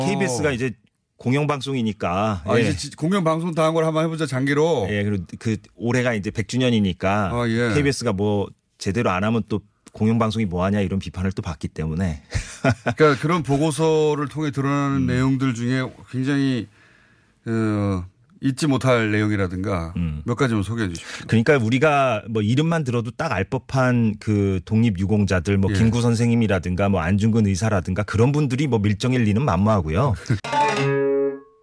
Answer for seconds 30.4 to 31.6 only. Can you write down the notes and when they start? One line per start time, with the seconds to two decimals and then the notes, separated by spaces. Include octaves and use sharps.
30.44 A#3
30.52 D4
30.60 A3
30.68 G#3
30.76 C#3